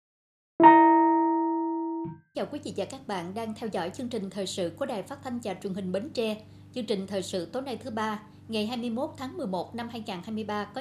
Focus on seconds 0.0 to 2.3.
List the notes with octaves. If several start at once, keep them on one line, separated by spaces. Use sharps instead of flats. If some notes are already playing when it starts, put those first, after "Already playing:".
E4 A#5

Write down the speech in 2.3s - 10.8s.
Chào quý vị và các bạn đang theo dõi chương trình thời sự của Đài Phát thanh và Truyền hình Bến Tre. Chương trình thời sự tối nay thứ ba, ngày 21 tháng 11 năm 2023 có